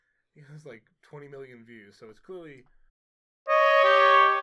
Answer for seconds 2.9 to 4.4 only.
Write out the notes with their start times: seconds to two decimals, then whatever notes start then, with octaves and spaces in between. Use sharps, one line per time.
3.49 C#5 D#5
3.84 G4